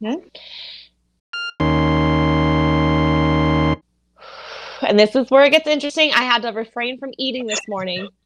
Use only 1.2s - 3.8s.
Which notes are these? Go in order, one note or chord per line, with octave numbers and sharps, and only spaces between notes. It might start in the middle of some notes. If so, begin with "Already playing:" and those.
F6
D#2 D#3 C#4 C6